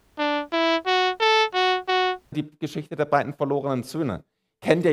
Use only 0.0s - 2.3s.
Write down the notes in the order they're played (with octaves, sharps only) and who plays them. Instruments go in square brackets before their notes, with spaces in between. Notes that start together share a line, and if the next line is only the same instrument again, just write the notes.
[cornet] D4
E4
F#4
A4
F#4
F#4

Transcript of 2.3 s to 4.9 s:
die Geschichte der beiden verlorenen Söhne. Kennt ihr